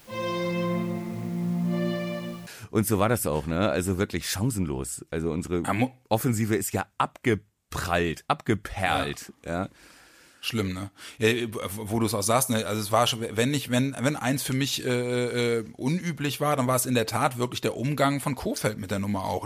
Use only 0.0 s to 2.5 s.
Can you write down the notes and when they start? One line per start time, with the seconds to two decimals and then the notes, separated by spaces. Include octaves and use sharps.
0.10 A2 F3 C5
1.16 A#2 F3
1.70 D5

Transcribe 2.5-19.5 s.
Und so war das auch, ne? Also wirklich chancenlos. Also unsere mo- Offensive ist ja abgeprallt, abgeperlt, ja. Schlimm, ne? Ja, wo du es auch sagst, ne? Also es war schon, wenn nicht, wenn, wenn eins für mich äh, äh, unüblich war, dann war es in der Tat wirklich der Umgang von Kofeld mit der Nummer auch,